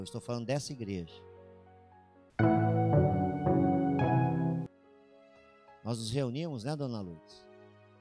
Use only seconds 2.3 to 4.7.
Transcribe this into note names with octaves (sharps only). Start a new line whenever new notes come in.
A2 E3 F#5
F#2 D3
F#2 C#3 E3
C3 E3 G#5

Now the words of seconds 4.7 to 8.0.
Nós nos reunimos, né, dona Lourdes?